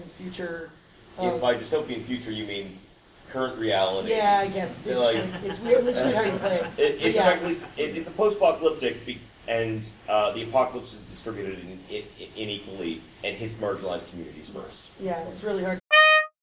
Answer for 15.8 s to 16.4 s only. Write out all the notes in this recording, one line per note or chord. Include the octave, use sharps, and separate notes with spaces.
D#5